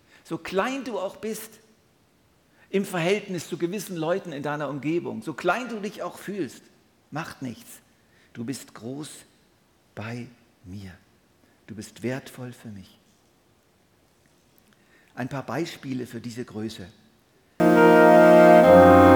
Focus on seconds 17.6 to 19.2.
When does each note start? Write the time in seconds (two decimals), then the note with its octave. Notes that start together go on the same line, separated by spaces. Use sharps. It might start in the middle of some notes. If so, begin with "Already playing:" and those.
Already playing: F3 A#3 D#4
17.77 A#4
18.62 F#2 F3 C4 D#4